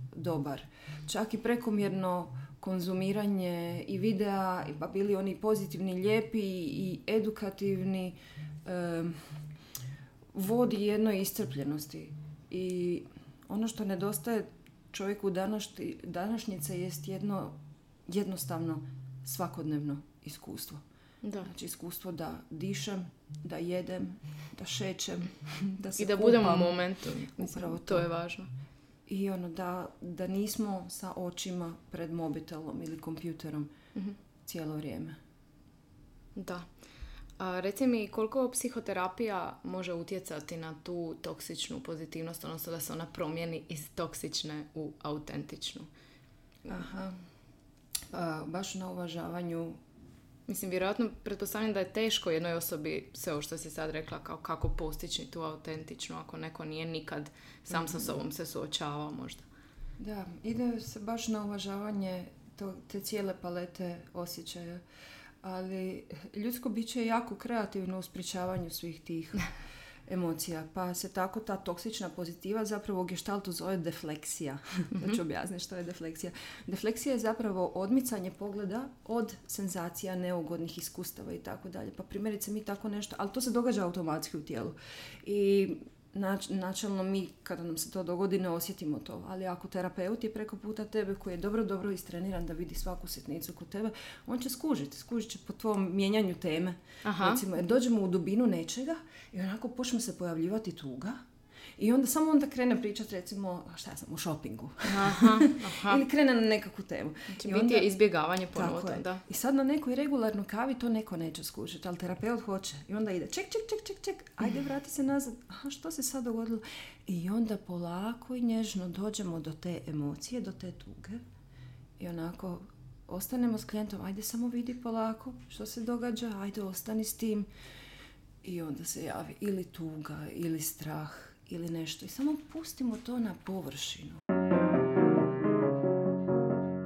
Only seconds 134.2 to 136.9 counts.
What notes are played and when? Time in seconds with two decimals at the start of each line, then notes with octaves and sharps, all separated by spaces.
134.29 F#2
134.51 F3 C4 D#4
134.74 C3
134.95 D#3 F#3 A#3
135.17 C3
135.40 D#3 G#3
135.62 C#3
135.83 F#3 C#4
136.06 F#2
136.28 C#3 F#3 A#3
136.50 F#2